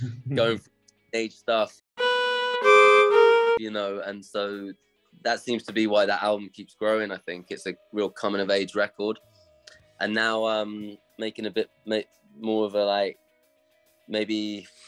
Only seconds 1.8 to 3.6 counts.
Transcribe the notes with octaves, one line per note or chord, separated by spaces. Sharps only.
B4
G#4 C5 D6
A#4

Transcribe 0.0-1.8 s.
going through age stuff.